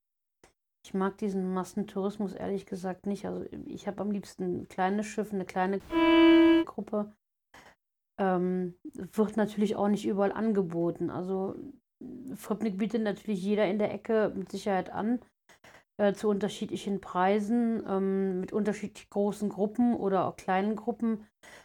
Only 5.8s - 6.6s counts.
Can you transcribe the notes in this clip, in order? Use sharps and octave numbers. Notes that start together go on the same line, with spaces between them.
D#4 E4